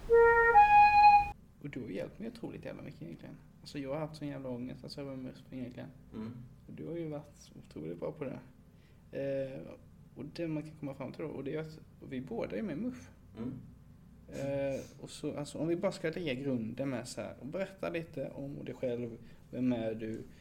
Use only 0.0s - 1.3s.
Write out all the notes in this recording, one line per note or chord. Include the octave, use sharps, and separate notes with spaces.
A#4
G#5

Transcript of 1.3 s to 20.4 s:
och du har hjälpt mig otroligt jävla mycket egentligen. Alltså jag har haft sån jävla ångest, alltså över MUF egentligen. Mm. Och du har ju varit otroligt bra på det. Eh, och det man kan komma fram till då, och det är att vi båda är med i MUF. Mm. Eh, och så, alltså, om vi bara ska lägga grunden med så här, och berätta lite om dig själv, vem är du,